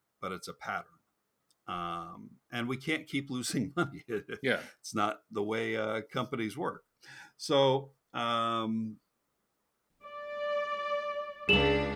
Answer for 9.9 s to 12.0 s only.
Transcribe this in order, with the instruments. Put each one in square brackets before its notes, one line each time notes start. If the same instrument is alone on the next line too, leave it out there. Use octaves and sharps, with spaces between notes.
[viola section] D5
[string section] C#2 D4 [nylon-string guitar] G#4 A4 D5 [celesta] E7 F#7